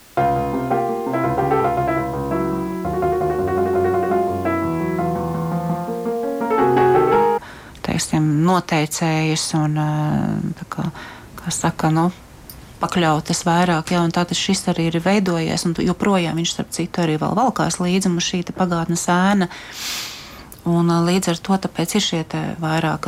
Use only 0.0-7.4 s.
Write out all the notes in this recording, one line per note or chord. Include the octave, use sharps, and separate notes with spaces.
C#2 F4
C#2
C3
A#3 F4 G4
A#3
C3
E4
C#2 F4
C#3 F4 G4
G4 A4
C#2
F4
C#2 F4
E4
C#2 F4
C#2
F#3 E4
F#3
F#3
D#2 F4
F#4
D#2 F4
F#4
D#2 F4
F#4
F#2 F4
F#4
G#3 F4
F#4
F#2 F4
F#4
F#2 F4
F#4
G#3 F4
F#2
B2 E4
E2
F#3
E2 F4
E2
E2
F3
F3
A#3
A#3
C#4
A#3 A#4
A4
C3 F#4 G#4
C3 F#4 G#4
D#3 G4 A4
A4
G#3 G#4 A#4